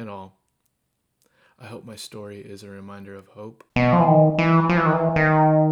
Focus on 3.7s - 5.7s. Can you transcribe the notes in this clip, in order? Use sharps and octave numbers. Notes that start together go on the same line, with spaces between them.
B2
F3
E3
D#3
E3
F3
E3
D#3
E3
D#3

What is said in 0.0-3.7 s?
at all. I hope my story is a reminder of hope